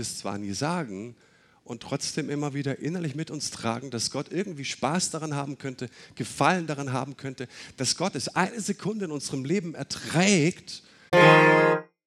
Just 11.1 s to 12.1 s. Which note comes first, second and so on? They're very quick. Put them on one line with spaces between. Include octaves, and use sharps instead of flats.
F3 G#3 D#3